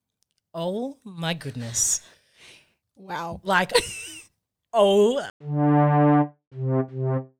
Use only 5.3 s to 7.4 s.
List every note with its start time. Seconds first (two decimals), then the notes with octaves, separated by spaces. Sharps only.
5.43 D3
6.54 C3
6.91 C3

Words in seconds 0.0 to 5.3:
Oh my goodness! Wow. Like, oh